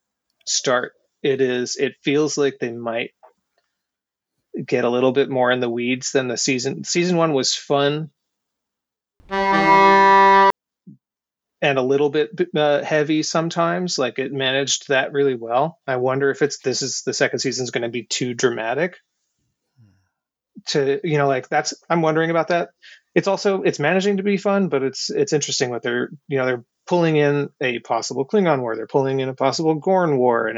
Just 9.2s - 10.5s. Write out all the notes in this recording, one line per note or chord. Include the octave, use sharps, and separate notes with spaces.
G3
E3 G3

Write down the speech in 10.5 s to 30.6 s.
and a little bit uh, heavy sometimes. Like it managed that really well. I wonder if it's this is the second season is going to be too dramatic. To you know, like that's I'm wondering about that. It's also it's managing to be fun, but it's it's interesting what they're you know they're pulling in a possible Klingon war, they're pulling in a possible Gorn war, and